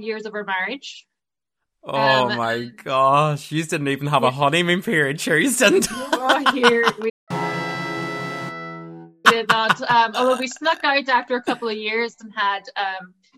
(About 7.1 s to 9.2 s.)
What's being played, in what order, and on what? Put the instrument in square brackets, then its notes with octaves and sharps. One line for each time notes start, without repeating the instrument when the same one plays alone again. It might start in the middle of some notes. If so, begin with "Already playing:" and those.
[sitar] E2 [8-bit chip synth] C#3 F3 [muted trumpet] E5